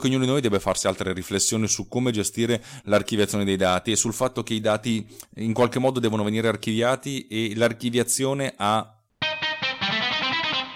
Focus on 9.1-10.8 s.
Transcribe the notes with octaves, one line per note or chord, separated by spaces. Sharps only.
D#4
D#4
C4
G3
A3
B3
D#4
C4
E4
D#4
C4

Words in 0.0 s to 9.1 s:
che ognuno di noi debba farsi altre riflessioni su come gestire l'archiviazione dei dati e sul fatto che i dati in qualche modo devono venire archiviati e l'archiviazione ha...